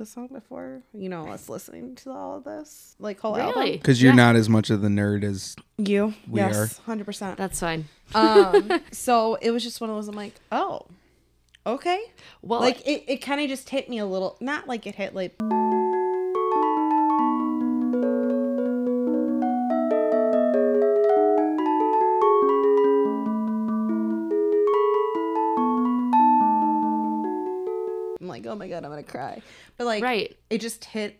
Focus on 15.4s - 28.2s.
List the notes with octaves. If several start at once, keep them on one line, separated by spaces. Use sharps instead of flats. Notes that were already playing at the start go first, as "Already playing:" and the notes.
Already playing: A3
F#4 A5
F#4
F#4
F#4
A4 C#6
D#4 A5
B5
D#4
A5
D#4
C#6
B3 B5
D#4
B3
B3
B4
A4 C#5
B3
C#5
B3
B4
B3
B3 B4
D#4
C#5
B3
F#5
B3
D#4 E5
A4 D#5
B3 E5
B3 D#5
G#4 C#5
G#4
E5
G#4
E5
F#5
D#4
D#4 G#5
F#4 B5
A5
A4
A5
F#4
G#4 C#6
C#4
B5
G#4
B5
C#4
A3
A3
A3
A3
E4
E4
G#4
G#4
C#6
A4 B5
A4 B5
E4 B5
A4 A5
B3 C#6
B3
B5
B3
A5
D#4
A3
D#4
A3
D#4
F#4
F#4
A4
F#4